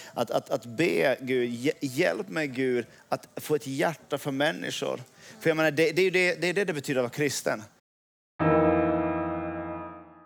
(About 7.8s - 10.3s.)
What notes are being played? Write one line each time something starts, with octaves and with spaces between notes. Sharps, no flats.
F2 E3 A#3 D#4 E6